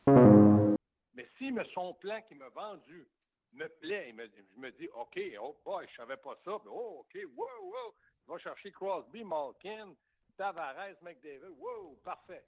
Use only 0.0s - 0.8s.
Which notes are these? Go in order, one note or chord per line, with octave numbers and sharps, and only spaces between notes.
C#3
B2
G#2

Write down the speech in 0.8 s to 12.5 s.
Mais si son plan qu'il m'a vendu me plaît, je me dis, OK, oh boy, je savais pas ça, mais oh, OK, wow, wow, il va chercher Crosby, Malkin, Tavares, McDavid, wow, parfait.